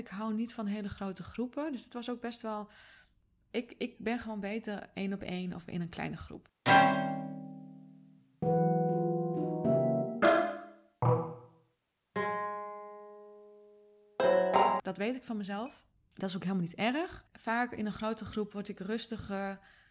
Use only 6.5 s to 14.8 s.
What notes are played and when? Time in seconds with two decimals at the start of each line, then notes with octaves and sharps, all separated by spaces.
6.66 C3 D#3 G3 C#4 G4 C5
8.42 E3 F#3 G#3 B4 F#5
8.89 F4
9.34 D#4 F#4
9.64 C#3 A#3 C#4 G4 E5
10.22 G#3 D4 E4 F4
11.02 B2 E3
12.16 G#3
14.20 F#3 E4 C5
14.54 G3 G#3 A#5